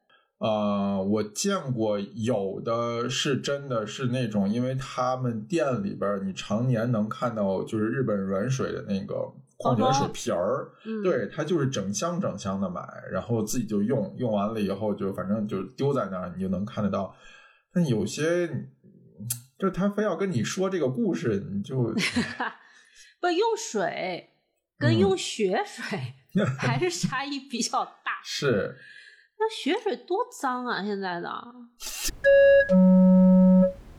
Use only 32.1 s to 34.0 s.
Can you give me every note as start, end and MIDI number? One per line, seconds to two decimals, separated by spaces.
32.25 32.59 73
32.70 33.61 54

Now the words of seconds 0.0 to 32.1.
呃，我见过有的是真的是那种，因为他们店里边你常年能看到就是日本软水的那个矿泉水瓶儿，对，他就是整箱整箱的买，然后自己就用，用完了以后就反正就丢在那儿，你就能看得到。但有些就他非要跟你说这个故事，你就不用水跟用血水还是差异比较大，是。那血水多脏啊！现在的，